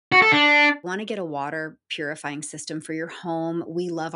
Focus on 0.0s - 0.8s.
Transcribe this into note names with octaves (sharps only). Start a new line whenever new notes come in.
F#4
A4
D4